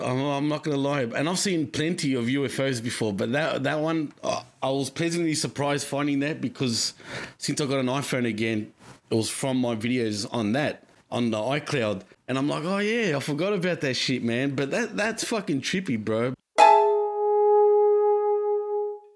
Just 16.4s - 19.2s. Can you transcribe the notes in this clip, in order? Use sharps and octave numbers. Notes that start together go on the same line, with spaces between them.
G#4 E5 G#5 A5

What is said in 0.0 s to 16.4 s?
I'm, I'm not gonna lie, and I've seen plenty of UFOs before, but that that one, uh, I was pleasantly surprised finding that because since I got an iPhone again, it was from my videos on that on the iCloud, and I'm like, oh yeah, I forgot about that shit, man. But that that's fucking trippy, bro.